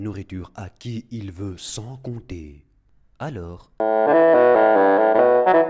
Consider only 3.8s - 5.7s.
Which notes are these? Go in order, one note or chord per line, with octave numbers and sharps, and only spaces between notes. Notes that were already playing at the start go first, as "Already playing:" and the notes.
Already playing: A2
D3
E3
B2
A2
G2
A2
A2
B2
F#3
E3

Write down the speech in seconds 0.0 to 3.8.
nourriture à qui il veut sans compter. Alors